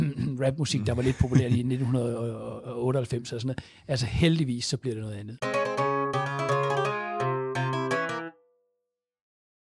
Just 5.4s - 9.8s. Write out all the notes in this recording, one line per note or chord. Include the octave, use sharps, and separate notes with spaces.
G#3 C4
C#4
C4
C#3 C#4
C#3 G4
F4
E4
C#3 F4
A#4
G#4
G4
G#3 F4
C3
C3 F4
E4
E3 C#4
A#3